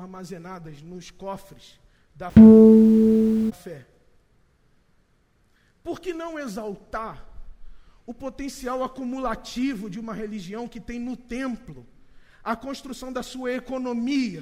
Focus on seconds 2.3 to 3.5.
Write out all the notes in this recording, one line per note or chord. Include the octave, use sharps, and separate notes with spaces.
A3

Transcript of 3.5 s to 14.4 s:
fé. Por que não exaltar o potencial acumulativo de uma religião que tem no templo a construção da sua economia